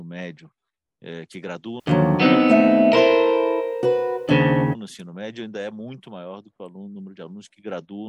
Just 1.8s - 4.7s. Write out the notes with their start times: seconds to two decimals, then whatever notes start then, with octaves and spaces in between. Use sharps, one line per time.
1.87 D#2 D3 F3 F#3
2.20 B3 C4 D#4
2.48 D#2 A3 E5
2.93 E4 A4 A#4 C5
3.83 F#4 B4
4.29 D#2 C#3 D4 C5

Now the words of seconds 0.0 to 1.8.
médio, é, que graduam